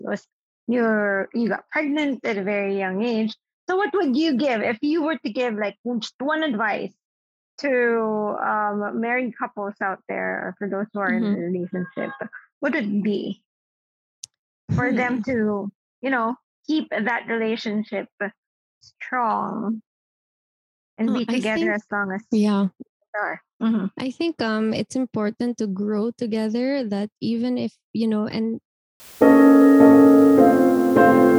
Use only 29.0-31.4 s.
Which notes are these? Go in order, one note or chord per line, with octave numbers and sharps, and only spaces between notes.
A#3 C#4 A4 D#5
A#3 C#4 A4 D#5
A3 C4 F4 C5 F5
A3 C4 F4 C5 F5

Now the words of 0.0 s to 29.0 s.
It Was you're you got pregnant at a very young age. So what would you give if you were to give like just one advice to um, married couples out there or for those who are in a relationship? What would it be for them to, you know, keep that relationship strong and be together think- as long as yeah are? Mhm. I think um it's important to grow together that even if you know and